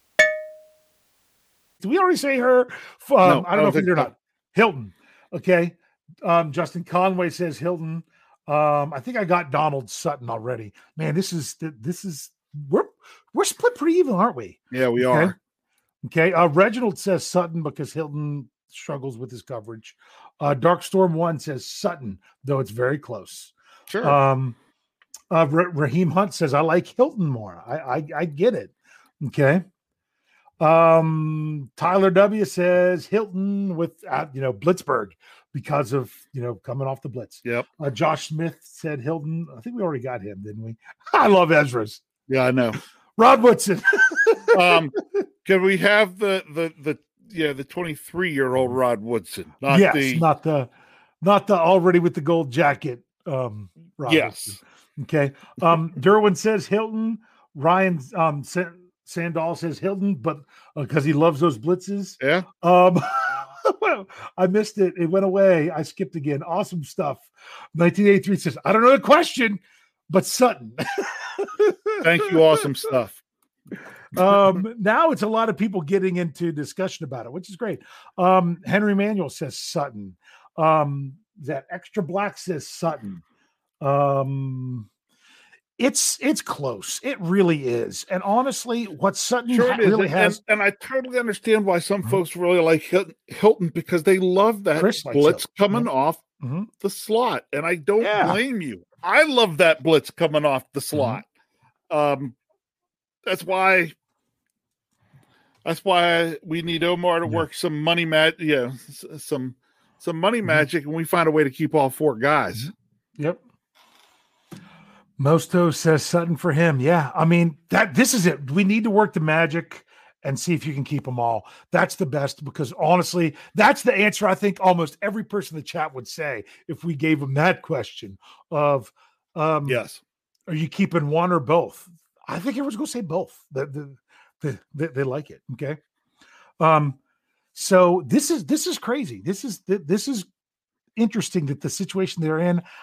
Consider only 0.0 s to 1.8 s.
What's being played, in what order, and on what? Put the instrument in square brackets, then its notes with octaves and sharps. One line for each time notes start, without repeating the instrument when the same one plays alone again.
[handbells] D#5 A6 C#7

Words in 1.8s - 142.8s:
Did we already say her? Um, No, I don't I know don't if we think did or not. Hilton. Okay. Um, Justin Conway says Hilton. Um, I think I got Donald Sutton already. Man, this is this is we're we're split pretty even, aren't we? Yeah, we Okay. are. Okay. Uh, Reginald says Sutton because Hilton struggles with his coverage. Uh, Dark Storm One says Sutton, though it's very close. Sure. Um, uh, Ra- Raheem Hunt says, I like Hilton more. I, I, I get it. Okay. Um, Tyler W says Hilton with, uh, you know, Blitzburgh because of, you know, coming off the Blitz. Yep. Uh, Josh Smith said Hilton. I think we already got him, didn't we? I love Ezra's. yeah, I know. Rod Woodson. Um, can we have the the the yeah the twenty three year old Rod Woodson, not yes, the not the, not the already with the gold jacket. Um, Rod yes. Woodson. Okay. Um, Derwin says Hilton. Ryan um, Sa- Sandal says Hilton, but because he loves those blitzes. Yeah, Um, I missed it. It went away. I skipped again. Awesome stuff. 1983 says, I don't know the question, but Sutton. thank you. Awesome stuff. um, now it's a lot of people getting into discussion about it, which is great. Um, Henry Manuel says Sutton. Um, that extra black says Sutton. Um, it's it's close. It really is. And honestly, what Sutton Sure, ha- really and, has. and, and I totally understand why some Mhm. folks really like Hilton, Hilton because they love that Chris blitz coming off Mhm. the slot, and I don't Yeah. blame you. I love that blitz coming off the Mm-hmm. slot. Um, that's why. That's why we need Omar to Yeah. work some money mat, yeah, some some money Mhm. magic, and we find a way to keep all four guys. Yep. Mosto says Sutton for him. Yeah. I mean, that this is it. We need to work the magic and see if you can keep them all. That's the best because honestly, that's the answer I think almost every person in the chat would say if we gave them that question of um Yes, are you keeping one or both? I think everyone's going to say both. That the, the, they, they like it. Okay. Um. So this is this is crazy. This is this is interesting that the situation they're in.